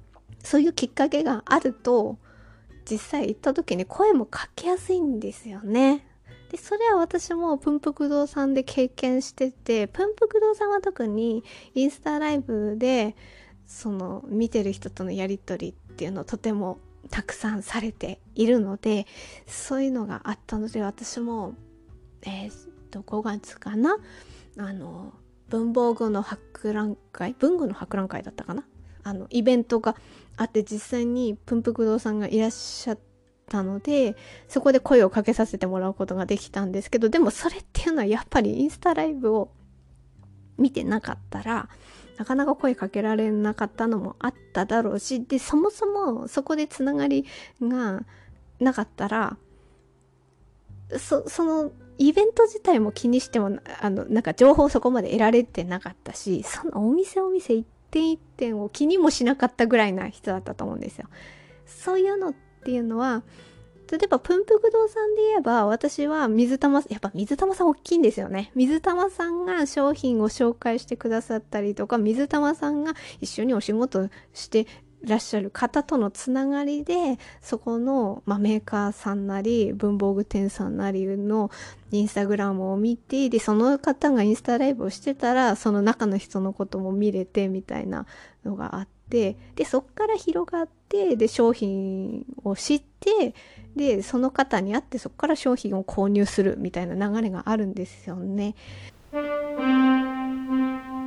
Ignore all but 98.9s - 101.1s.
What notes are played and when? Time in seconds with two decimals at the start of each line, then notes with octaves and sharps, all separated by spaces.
99.13 D4
99.59 C4
100.49 C4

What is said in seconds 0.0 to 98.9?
そういうきっかけがあると実際行った時に声もかけやすいんですよね。で、それは私もプンプク堂さんで経験してて、プンプク堂さんは特にインスタライブで、その見てる人とのやりとりっていうのをとてもたくさんされているので、そういうのがあったので、私も、えー、っ と、5月かな あの、文房具の博覧会文具の博覧会だったかなあの、イベントがあって実際にプンプク堂さんがいらっしゃってたので、そこで声をかけさせてもらうことができたんですけど、でもそれっていうのはやっぱりインスタライブを見てなかったら、なかなか声かけられなかったのもあっただろうし、で、そもそもそこでつながりがなかったら、そ、そのイベント自体も気にしても、あの、なんか情報そこまで得られてなかったし、そのお店お店行っ点一点を気にもしなかったぐらいな人だったと思うんですよ。そういうのっっていうのは、例えば、プンプク堂さんで言えば、私は水玉、やっぱ水玉さん大きいんですよね。水玉さんが商品を紹介してくださったりとか、水玉さんが一緒にお仕事してらっしゃる方とのつながりで、そこの、まあ、メーカーさんなり、文房具店さんなりのインスタグラムを見て、で、その方がインスタライブをしてたら、その中の人のことも見れて、みたいなのがあって、で、そっから広がって、で、商品を知って、で、その方に会って、そこから商品を購入するみたいな流れがあるんですよね。